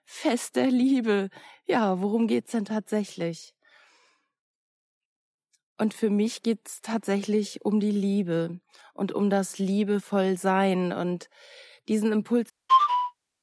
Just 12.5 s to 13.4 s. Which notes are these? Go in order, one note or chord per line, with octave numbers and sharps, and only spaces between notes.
C6
D6
B5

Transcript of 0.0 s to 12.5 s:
Fest der Liebe? Ja, worum geht's denn tatsächlich? Und für mich geht's tatsächlich um die Liebe und um das liebevoll sein und diesen Impuls,